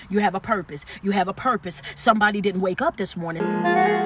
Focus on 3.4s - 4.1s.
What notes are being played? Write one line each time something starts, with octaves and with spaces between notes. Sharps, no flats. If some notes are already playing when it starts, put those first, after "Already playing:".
Already playing: F3 G#3 A#3
F4
F#4
G#4